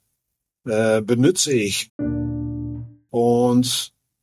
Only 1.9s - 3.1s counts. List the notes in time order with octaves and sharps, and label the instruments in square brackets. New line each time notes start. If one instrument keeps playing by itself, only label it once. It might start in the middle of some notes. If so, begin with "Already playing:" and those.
[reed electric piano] D2 A#2 D4